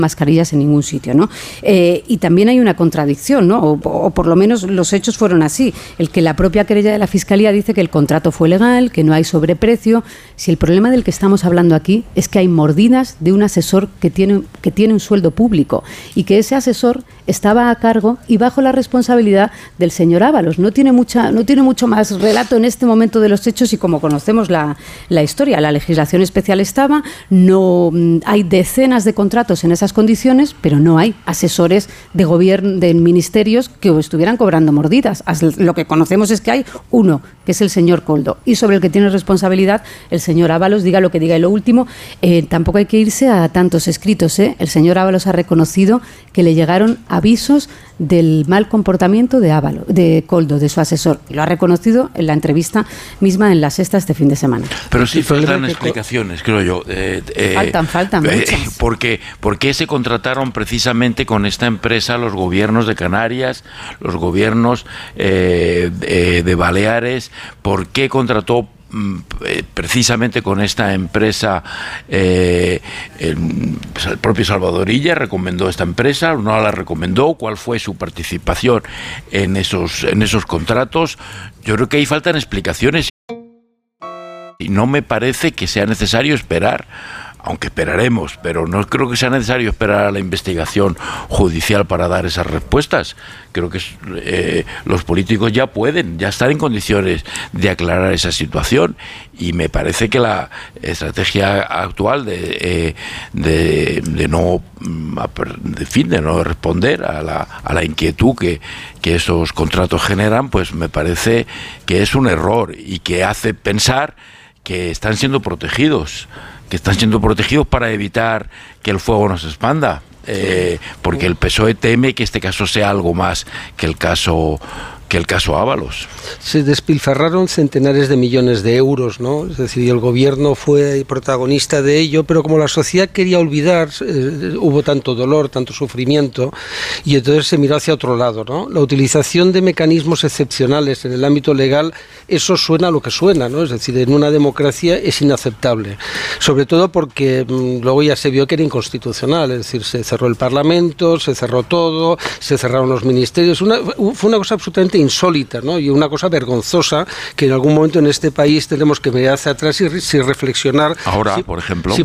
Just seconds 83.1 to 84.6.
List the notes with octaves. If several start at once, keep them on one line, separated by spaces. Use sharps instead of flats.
A#3
F3 E5 C#6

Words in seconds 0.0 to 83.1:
mascarillas en ningún sitio, ¿no? Y también hay una contradicción, ¿no? O, por lo menos los hechos fueron así. El que la propia querella de la Fiscalía dice que el contrato fue legal, que no hay sobreprecio. Si el problema del que estamos hablando aquí es que hay mordidas de un asesor que tiene, que tiene un sueldo público y que ese asesor estaba a cargo y bajo la responsabilidad del señor Ábalos. No tiene, mucha, no tiene mucho más relato en este momento de los hechos y como conocemos la, la historia, la legislación especial estaba, no mm, hay decenas de contratos en esas condiciones, pero no hay asesores de gobierno, de ministerios que estuvieran cobrando mordidas. Lo que conocemos es que hay uno, que es el señor Coldo, y sobre el que tiene responsabilidad el señor Ábalos, diga lo que diga. Y lo último, eh, tampoco hay que irse a tantos escritos. ¿eh? El señor Ábalos ha reconocido que le llegaron avisos del mal comportamiento de Ávalo, de Coldo, de su asesor. Y lo ha reconocido en la entrevista misma en la sexta este fin de semana. Pero sí faltan explicaciones, creo yo. Eh, eh, faltan, faltan eh, muchas. Porque, ¿Por qué se contrataron precisamente con esta empresa los gobiernos de Canarias, los gobiernos de Baleares? ¿Por qué contrató precisamente con esta empresa, eh, pues, el, propio Salvadorilla recomendó esta empresa, no la recomendó, cuál fue su participación en esos, en esos contratos. Yo creo que ahí faltan explicaciones